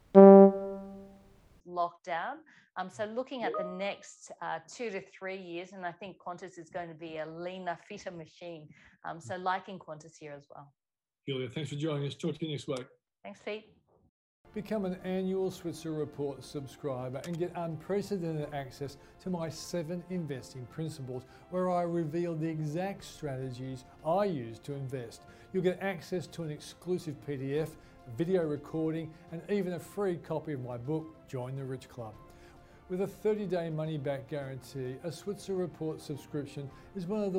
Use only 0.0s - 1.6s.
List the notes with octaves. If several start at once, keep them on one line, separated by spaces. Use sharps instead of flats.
G3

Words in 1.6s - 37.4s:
lockdown. Um, so looking at the next uh, two to three years, and I think Qantas is going to be a leaner, fitter machine. Um, so liking Qantas here as well. Julia, thanks for joining us. Talk to you next week. Thanks, Pete. Become an annual Switzer Report subscriber and get unprecedented access to my seven investing principles where I reveal the exact strategies I use to invest. You'll get access to an exclusive PDF, video recording, and even a free copy of my book, Join the Rich Club. With a 30 day money back guarantee, a Switzer Report subscription is one of the